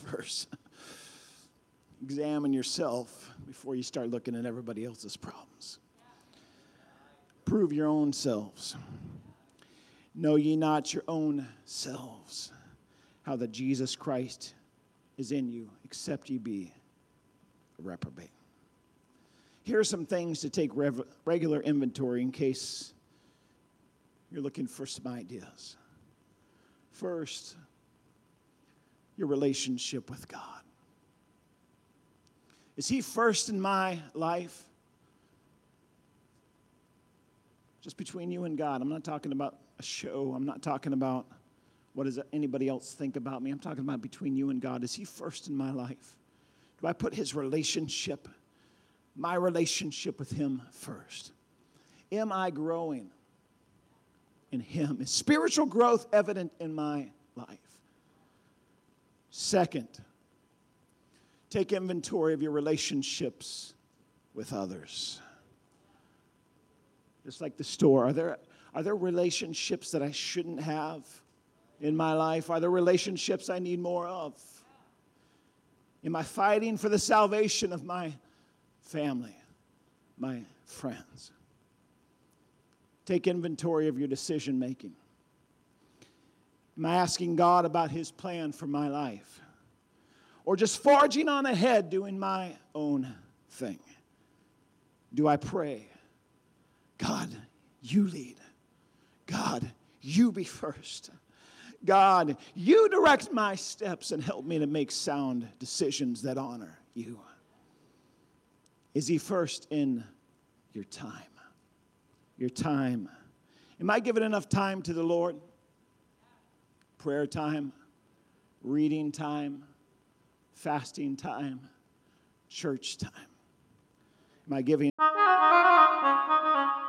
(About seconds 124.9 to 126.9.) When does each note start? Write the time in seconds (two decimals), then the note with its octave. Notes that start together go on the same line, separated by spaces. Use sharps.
125.00 D#4
125.17 G#4
125.26 F#4
125.41 D#4
125.51 F4
125.63 F#4
125.70 F4
125.77 D#4
126.04 C#4
126.29 D#4
126.44 D#4
126.55 C#4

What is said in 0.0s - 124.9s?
verse. Examine yourself before you start looking at everybody else's problems. Prove your own selves. Know ye not your own selves, how that Jesus Christ is in you, except ye be a reprobate. Here are some things to take rev- regular inventory in case you're looking for some ideas. First, your relationship with God. Is He first in my life? Just between you and God. I'm not talking about a show. I'm not talking about what does anybody else think about me. I'm talking about between you and God. Is He first in my life? Do I put His relationship, my relationship with Him first? Am I growing in Him? Is spiritual growth evident in my life? Second, take inventory of your relationships with others. Just like the store, are there, are there relationships that I shouldn't have in my life? Are there relationships I need more of? Am I fighting for the salvation of my family, my friends? Take inventory of your decision making. Am I asking God about His plan for my life? Or just forging on ahead doing my own thing? Do I pray? God, you lead. God, you be first. God, you direct my steps and help me to make sound decisions that honor you. Is He first in your time? Your time. Am I giving enough time to the Lord? Prayer time, reading time, fasting time, church time? Am I giving